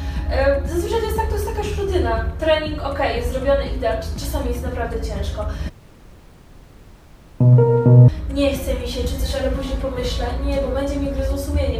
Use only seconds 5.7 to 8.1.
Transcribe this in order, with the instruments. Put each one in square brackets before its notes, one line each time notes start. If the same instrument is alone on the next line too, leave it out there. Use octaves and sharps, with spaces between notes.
[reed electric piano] B2
A#4
B2